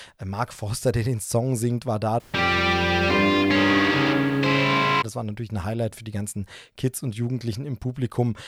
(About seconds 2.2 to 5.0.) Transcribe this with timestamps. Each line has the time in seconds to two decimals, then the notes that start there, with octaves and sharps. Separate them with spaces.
2.35 F2 G3 G4
3.10 G2 F4
3.51 D#3 C#4
3.95 C#3
4.44 E4 C5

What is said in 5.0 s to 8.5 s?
Das war natürlich ein Highlight für die ganzen Kids und Jugendlichen im Publikum.